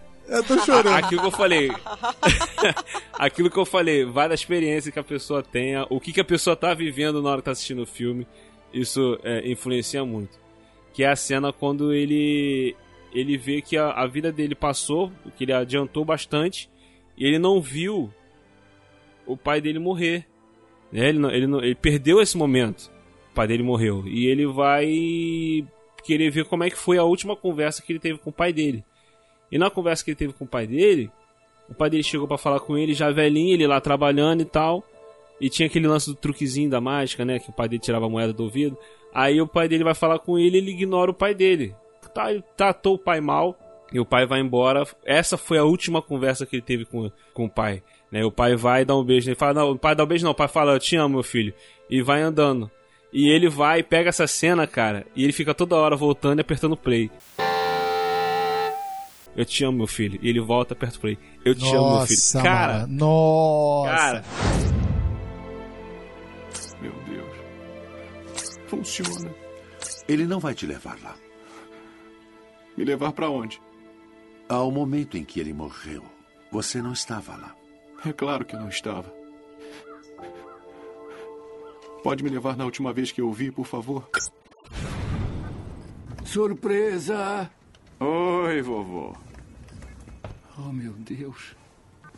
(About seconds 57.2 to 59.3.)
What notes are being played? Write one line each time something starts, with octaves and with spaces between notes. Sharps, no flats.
A4 C5 G5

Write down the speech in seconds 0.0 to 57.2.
eu tô chorando. Aquilo que eu falei. Aquilo que eu falei, vai da experiência que a pessoa tenha, o que, que a pessoa tá vivendo na hora que tá assistindo o filme. Isso é, influencia muito. Que é a cena quando ele ele vê que a, a vida dele passou, que ele adiantou bastante, e ele não viu o pai dele morrer. né? Ele, não- ele, não- ele perdeu esse momento. O pai dele morreu. E ele vai querer ver como é que foi a última conversa que ele teve com o pai dele. E na conversa que ele teve com o pai dele, o pai dele chegou pra falar com ele, já velhinho, ele lá trabalhando e tal. E tinha aquele lance do truquezinho da mágica, né? Que o pai dele tirava a moeda do ouvido. Aí o pai dele vai falar com ele ele ignora o pai dele. Tá, ele tratou o pai mal e o pai vai embora. Essa foi a última conversa que ele teve com, com o pai. Né? O pai vai dar um beijo nele. Fala, não, o pai dá um beijo não. O pai fala, eu te amo, meu filho. E vai andando. E ele vai, pega essa cena, cara, e ele fica toda hora voltando e apertando play.